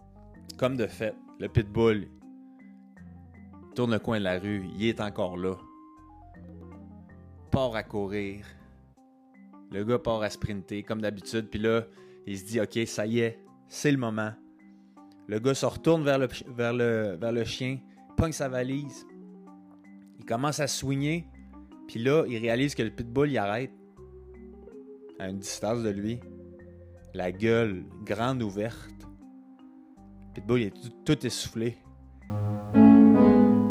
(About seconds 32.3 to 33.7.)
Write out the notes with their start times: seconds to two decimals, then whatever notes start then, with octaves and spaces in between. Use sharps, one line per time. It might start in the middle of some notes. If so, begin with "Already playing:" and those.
Already playing: G#2
32.73 G#2 A3 C#4
33.14 G#3 B3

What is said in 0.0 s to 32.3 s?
comme de fait, le pitbull, tourne le coin de la rue, il est encore là. Part à courir. Le gars part à sprinter comme d'habitude, puis là, il se dit OK, ça y est, c'est le moment. Le gars se retourne vers le, vers le, vers le chien, pogne sa valise. Il commence à soigner, puis là, il réalise que le pitbull il arrête à une distance de lui. La gueule grande ouverte. Le pitbull est tout, essoufflé.